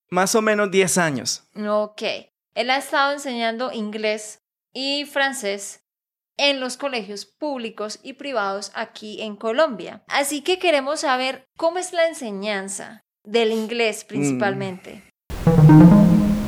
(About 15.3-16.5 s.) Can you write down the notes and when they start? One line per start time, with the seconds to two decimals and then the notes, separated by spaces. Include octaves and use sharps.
15.47 E3
15.58 D#3
15.69 D#4
15.80 F3
15.91 G#3